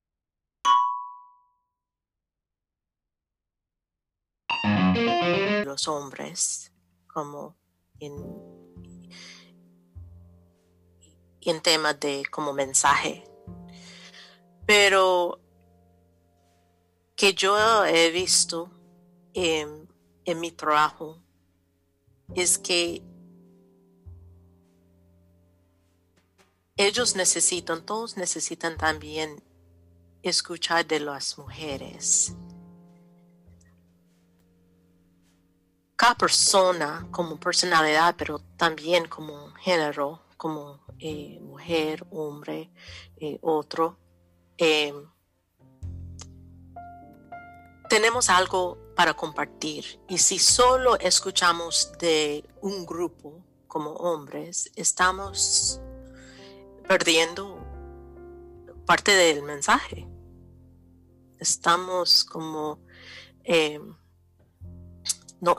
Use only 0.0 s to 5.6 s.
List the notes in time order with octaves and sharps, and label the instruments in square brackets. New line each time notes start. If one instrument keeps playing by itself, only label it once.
[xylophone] B5 C#6
[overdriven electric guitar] A#5
G#2
F#2
A#3
F4
F3
G3
G#3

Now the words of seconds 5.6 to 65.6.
los hombres, como en, en temas de como mensaje. Pero que yo he visto en, en mi trabajo es que ellos necesitan, todos necesitan también escuchar de las mujeres. Cada persona como personalidad, pero también como género, como eh, mujer, hombre, eh, otro, eh, tenemos algo para compartir. Y si solo escuchamos de un grupo como hombres, estamos perdiendo parte del mensaje. Estamos como, no,